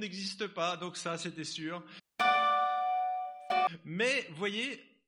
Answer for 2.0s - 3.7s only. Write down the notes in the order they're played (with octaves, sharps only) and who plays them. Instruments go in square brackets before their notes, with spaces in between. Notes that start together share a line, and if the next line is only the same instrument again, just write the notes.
[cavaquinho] D5 F#5 D6
F#4 D5 F#5 D6